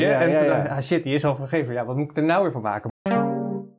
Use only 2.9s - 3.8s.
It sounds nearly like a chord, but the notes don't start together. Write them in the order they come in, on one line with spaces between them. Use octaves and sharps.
G3 A#3 C#3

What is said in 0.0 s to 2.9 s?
Ja, en ja, toen ah, shit, die is al vergeven. Ja, wat moet ik er nou weer van maken?